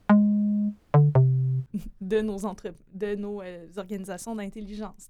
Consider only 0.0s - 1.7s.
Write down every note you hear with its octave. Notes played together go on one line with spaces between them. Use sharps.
G#3
D3
C3